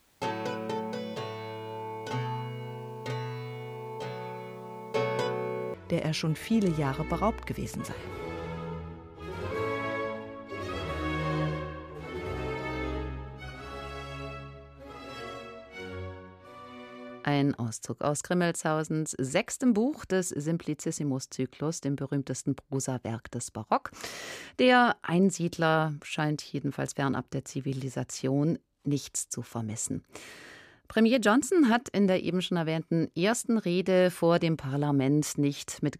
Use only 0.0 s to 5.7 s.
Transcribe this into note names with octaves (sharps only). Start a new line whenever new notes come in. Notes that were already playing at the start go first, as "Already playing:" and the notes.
A2 F#3 A3 A4
B4
A4
B4
A2 F#3 A3
B4
B2 A3 A4
B2 A3
B2 F#3 A3
B2 F#3 A3 A4
B4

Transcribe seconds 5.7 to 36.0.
der er schon viele Jahre beraubt gewesen sei. Ein Auszug aus Grimmelshausens sechstem Buch des Simplicissimus-Zyklus, dem berühmtesten Prosawerk des Barock. Der Einsiedler scheint jedenfalls fernab der Zivilisation nichts zu vermissen. Premier Johnson hat in der eben schon erwähnten ersten Rede vor dem Parlament nicht mit